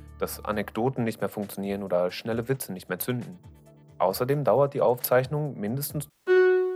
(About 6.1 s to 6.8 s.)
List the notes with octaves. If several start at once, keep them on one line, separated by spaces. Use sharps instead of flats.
F#4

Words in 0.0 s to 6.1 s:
dass Anekdoten nicht mehr funktionieren oder schnelle Witze nicht mehr zünden. Außerdem dauert die Aufzeichnung mindestens